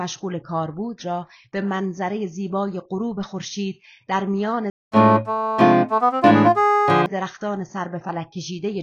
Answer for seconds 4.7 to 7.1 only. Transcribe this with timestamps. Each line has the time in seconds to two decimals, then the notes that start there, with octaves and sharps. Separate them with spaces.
4.93 A2 G#3 A3 D4 F4
5.27 A3
5.58 C3 F3 G#3 D4 F4
5.90 A3
6.01 B3
6.12 C4
6.23 A2 E3 G#3 D4 F4
6.34 G#4
6.44 F4
6.56 G#4
6.88 D3 F3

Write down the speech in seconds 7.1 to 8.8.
درختان سر به فلک کشیده